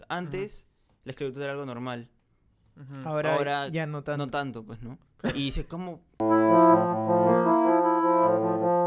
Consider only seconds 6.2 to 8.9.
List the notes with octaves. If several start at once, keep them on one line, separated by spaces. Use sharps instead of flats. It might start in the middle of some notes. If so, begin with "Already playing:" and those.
Already playing: A2
E4
F3
A2
A2
F3
A#3
E4
F3
E4
F3
A2
F3
F3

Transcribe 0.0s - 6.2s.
Antes, la esclavitud era algo normal. Ahora, Ahora ya no tanto. No tanto, pues, ¿no? Y dice, ¿cómo...?